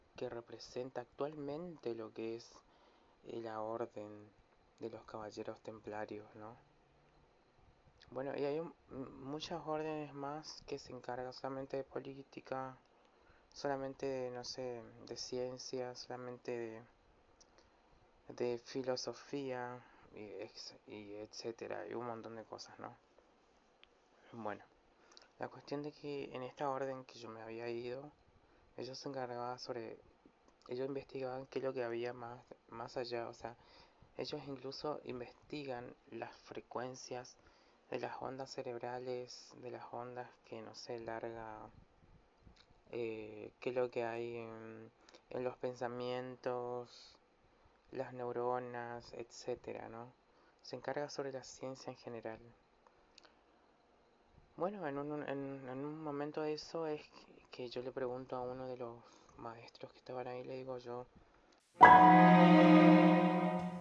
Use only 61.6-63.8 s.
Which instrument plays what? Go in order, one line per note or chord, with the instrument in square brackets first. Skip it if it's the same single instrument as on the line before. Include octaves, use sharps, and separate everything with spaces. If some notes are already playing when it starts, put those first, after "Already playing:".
[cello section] F3 F#3 D#4 [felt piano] F#5 B5 G#6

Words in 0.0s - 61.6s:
que representa actualmente lo que es la orden de los caballeros templarios, ¿no? Bueno, y hay muchas órdenes más que se encargan solamente de política, solamente de, no sé, de ciencia, solamente de de filosofía y, etcétera, y un montón de cosas, ¿no? Bueno, la cuestión de que en esta orden que yo me había ido, ellos se encargaban sobre, ellos investigaban qué es lo que había más, más allá, o sea, ellos incluso investigan las frecuencias de las ondas cerebrales, de las ondas que no sé, larga, eh, qué es lo que hay en los pensamientos, las neuronas, etcétera, ¿no? Se encarga sobre la ciencia en general. Bueno, en un, en, un momento de eso es que yo le pregunto a uno de los maestros que estaban ahí, le digo yo,